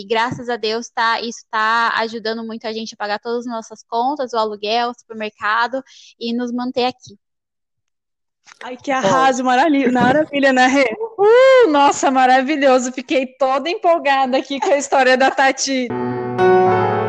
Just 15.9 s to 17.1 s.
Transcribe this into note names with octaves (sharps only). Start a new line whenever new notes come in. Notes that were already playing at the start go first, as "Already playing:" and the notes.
Already playing: B2 A3 A4
B2
F#3 F#4
A2
A4
G#4
A3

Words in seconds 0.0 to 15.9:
E graças a Deus tá, isso está ajudando muito a gente a pagar todas as nossas contas, o aluguel, o supermercado e nos manter aqui. Ai, que arraso, maravilha, maravilha, né, Rê? Uh, nossa, maravilhoso. Fiquei toda empolgada aqui com a história da Tati.